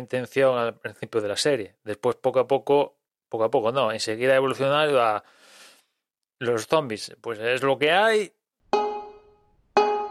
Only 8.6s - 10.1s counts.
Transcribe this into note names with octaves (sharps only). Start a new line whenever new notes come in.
G#4
G#4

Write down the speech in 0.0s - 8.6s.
intención al principio de la serie. Después, poco a poco, poco a poco, no, enseguida evolucionado a los zombies. Pues es lo que hay,